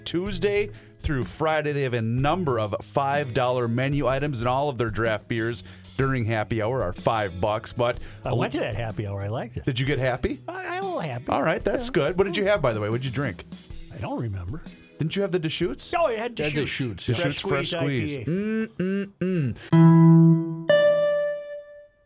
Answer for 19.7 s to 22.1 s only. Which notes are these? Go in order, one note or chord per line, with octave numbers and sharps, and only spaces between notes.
E3
D5